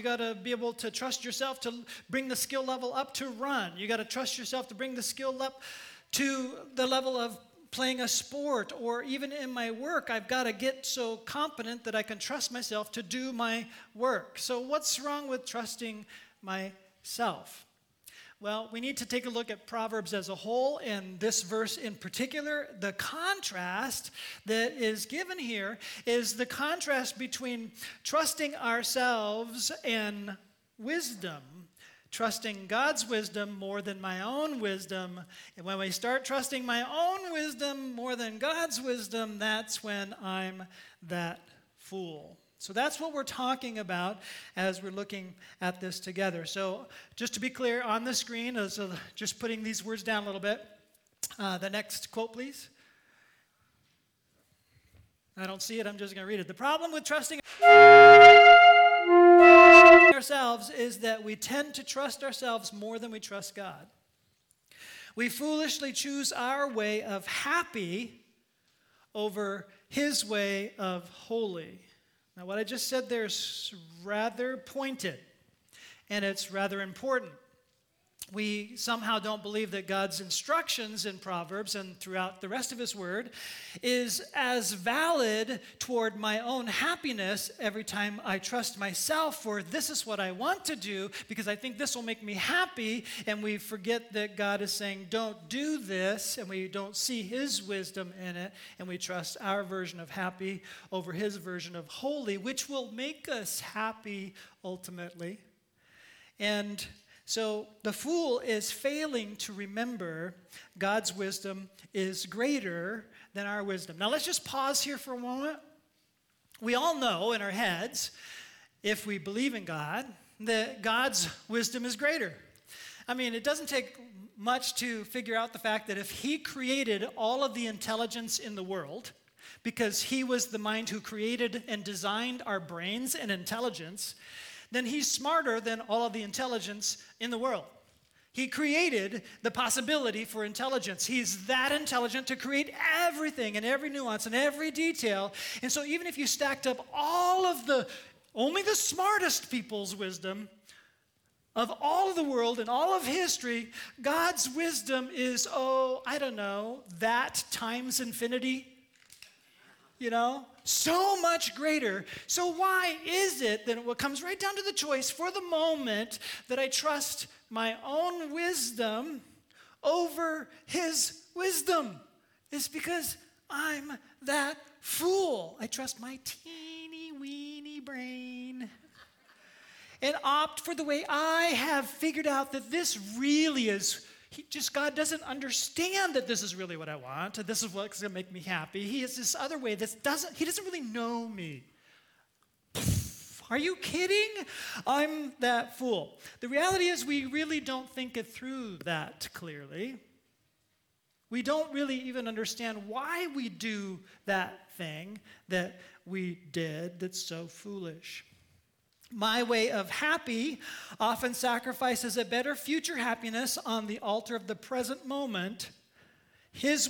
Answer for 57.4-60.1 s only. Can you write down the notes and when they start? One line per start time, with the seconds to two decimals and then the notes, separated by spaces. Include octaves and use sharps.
57.62 G#4 F5
59.01 F4
59.39 E5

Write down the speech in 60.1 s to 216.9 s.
ourselves is that we tend to trust ourselves more than we trust God. We foolishly choose our way of happy over his way of holy. Now, what I just said there is rather pointed, and it's rather important we somehow don't believe that God's instructions in Proverbs and throughout the rest of His Word is as valid toward my own happiness every time I trust myself for this is what I want to do because I think this will make me happy. And we forget that God is saying, don't do this, and we don't see His wisdom in it, and we trust our version of happy over His version of holy, which will make us happy ultimately. And so the fool is failing to remember God's wisdom is greater than our wisdom. Now let's just pause here for a moment. We all know in our heads, if we believe in God, that God's wisdom is greater. I mean, it doesn't take much to figure out the fact that if He created all of the intelligence in the world, because He was the mind who created and designed our brains and intelligence, then he's smarter than all of the intelligence in the world. He created the possibility for intelligence. He's that intelligent to create everything and every nuance and every detail. And so, even if you stacked up all of the, only the smartest people's wisdom of all of the world and all of history, God's wisdom is, oh, I don't know, that times infinity you know? So much greater. So, why is it that it comes right down to the choice for the moment that I trust my own wisdom over his wisdom? Is because I'm that fool. I trust my teeny weeny brain and opt for the way I have figured out that this really is he just, God doesn't understand that this is really what I want, this is what's going to make me happy. He has this other way that doesn't, he doesn't really know me. Are you kidding? I'm that fool. The reality is, we really don't think it through that clearly. We don't really even understand why we do that thing that we did that's so foolish. My way of happy often sacrifices a better future happiness on the altar of the present moment. His